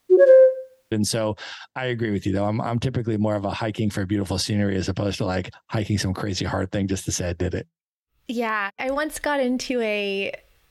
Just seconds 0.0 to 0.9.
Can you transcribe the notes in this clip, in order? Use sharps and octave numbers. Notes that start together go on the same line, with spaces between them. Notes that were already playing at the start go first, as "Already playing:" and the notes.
F#4
C#5
C5